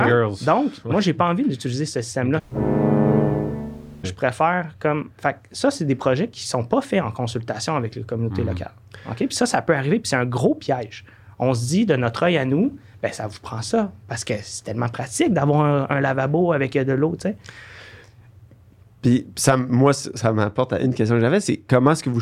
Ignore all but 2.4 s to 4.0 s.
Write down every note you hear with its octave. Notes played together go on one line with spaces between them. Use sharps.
D2 G#2 B2 A3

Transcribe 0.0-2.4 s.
girls. Donc, moi, j'ai pas envie d'utiliser ce système-là.